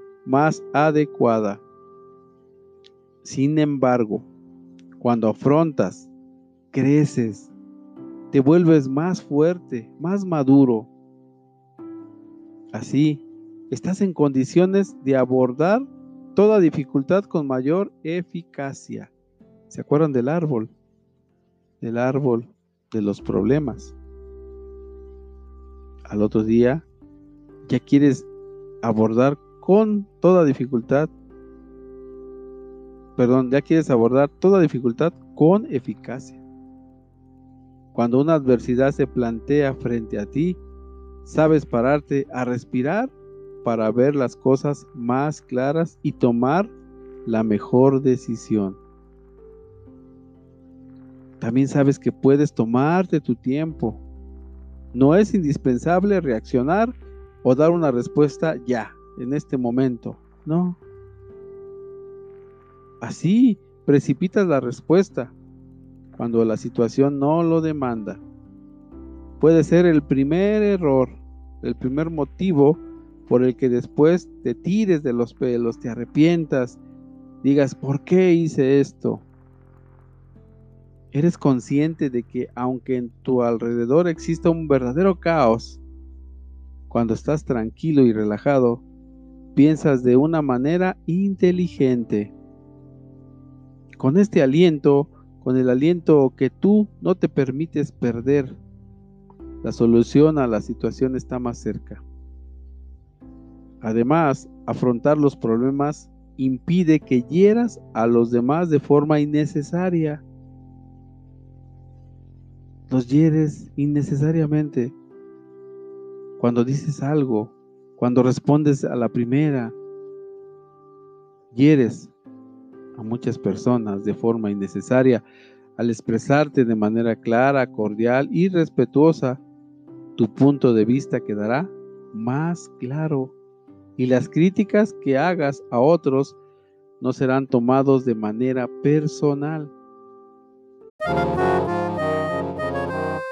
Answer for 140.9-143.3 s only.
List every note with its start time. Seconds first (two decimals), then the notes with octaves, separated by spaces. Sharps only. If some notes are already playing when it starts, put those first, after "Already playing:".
141.01 D#5
141.05 D#2 C#3 F3 F5
141.16 F5
141.36 F#2 C#3 F3 F#4
141.66 G#2 F3 F4
141.97 F#2 D#3 D#5
142.28 F#2 C#3 F3
142.58 F2 C#3 F3 D#5
142.74 C#5
142.89 F#2 D#3 C5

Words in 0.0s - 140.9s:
más adecuada. Sin embargo, cuando afrontas creces, te vuelves más fuerte, más maduro. Así, estás en condiciones de abordar toda dificultad con mayor eficacia. ¿Se acuerdan del árbol? Del árbol de los problemas. Al otro día, ya quieres abordar con toda dificultad, perdón, ya quieres abordar toda dificultad con eficacia. Cuando una adversidad se plantea frente a ti, sabes pararte a respirar para ver las cosas más claras y tomar la mejor decisión. También sabes que puedes tomarte tu tiempo. No es indispensable reaccionar o dar una respuesta ya, en este momento. No. Así precipitas la respuesta cuando la situación no lo demanda. Puede ser el primer error, el primer motivo por el que después te tires de los pelos, te arrepientas, digas, ¿por qué hice esto? Eres consciente de que aunque en tu alrededor exista un verdadero caos, cuando estás tranquilo y relajado, piensas de una manera inteligente. Con este aliento, con el aliento que tú no te permites perder. La solución a la situación está más cerca. Además, afrontar los problemas impide que hieras a los demás de forma innecesaria. Los hieres innecesariamente. Cuando dices algo, cuando respondes a la primera, hieres a muchas personas de forma innecesaria al expresarte de manera clara, cordial y respetuosa. Tu punto de vista quedará más claro y las críticas que hagas a otros no serán tomados de manera personal.